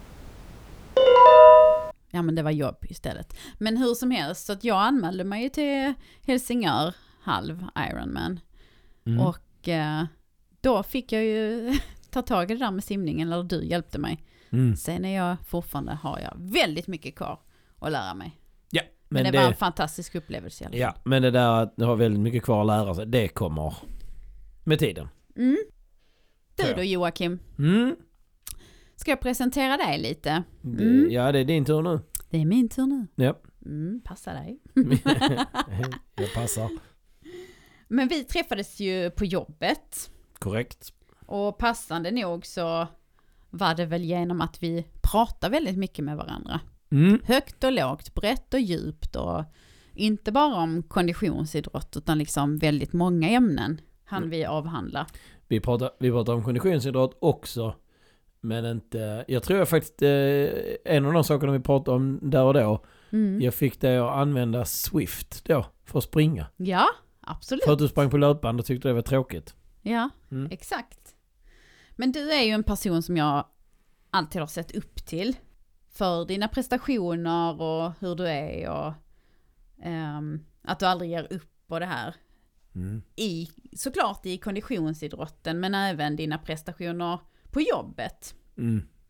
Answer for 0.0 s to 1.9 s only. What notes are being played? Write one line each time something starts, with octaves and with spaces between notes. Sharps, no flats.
C5
B4
B5
D#5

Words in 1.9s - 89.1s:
ja men det var jobb istället. Men hur som helst, så att jag anmälde mig ju till Helsingör halv Ironman. Mm. Och eh, då fick jag ju ta tag i det där med simningen, eller du hjälpte mig. Mm. Sen är jag fortfarande, har jag väldigt mycket kvar att lära mig. Men, men det, var en det, fantastisk upplevelse i alla fall. ja, men det där att du har väldigt mycket kvar att lära sig, det kommer med tiden. Mm. Du då Joakim, Mm. ska jag presentera dig lite? Det, Mm. Ja, det är din tur nu. Det är min tur nu. Ja, Mm, passa dig. jag passar. Men vi träffades ju på jobbet. Korrekt. Och passande nog så var det väl genom att vi pratar väldigt mycket med varandra. Mm. Högt och lågt, brett och djupt och inte bara om konditionsidrott utan liksom väldigt många ämnen hann vi avhandla. Vi pratar, vi pratar om konditionsidrott också. Men inte... Jag tror jag faktiskt... Eh, en av de sakerna vi pratade om där och då. Mm. Jag fick dig att använda Swift då. För att springa. Ja, absolut. För att du sprang på löpband och tyckte det var tråkigt. Ja, Mm. exakt. Men du är ju en person som jag alltid har sett upp till. För dina prestationer och hur du är och ehm, att du aldrig ger upp och det här. Mm. i, såklart i konditionsidrotten, men även dina prestationer på jobbet. Mm.